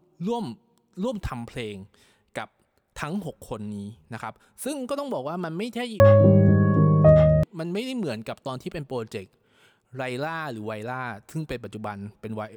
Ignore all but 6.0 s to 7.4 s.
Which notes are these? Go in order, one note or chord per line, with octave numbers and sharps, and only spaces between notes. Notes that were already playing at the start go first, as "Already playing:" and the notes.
Already playing: G#2 C#5
D#3 G3
G#2
D#3 G3
D#2 D#5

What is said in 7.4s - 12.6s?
มันไม่ได้เหมือนกับตอนที่เป็นโปรเจกต์ไรล่าหรือไวล่าซึ่งเป็นปัจจุบันเป็นไว